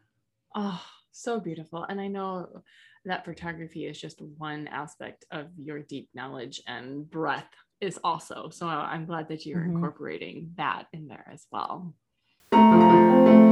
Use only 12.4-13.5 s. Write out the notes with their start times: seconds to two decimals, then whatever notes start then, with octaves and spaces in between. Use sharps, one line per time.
12.52 A3 A#5
12.71 F3
12.81 A#5
12.89 F3
13.08 C4
13.26 A3